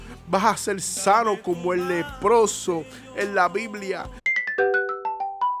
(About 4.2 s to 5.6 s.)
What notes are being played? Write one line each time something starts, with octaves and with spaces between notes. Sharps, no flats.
C7
B6
A6
G4 B4 F#5 G6
F#6
E6
A5
G5
B5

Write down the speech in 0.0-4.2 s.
Vas a ser sano como el leproso en la Biblia,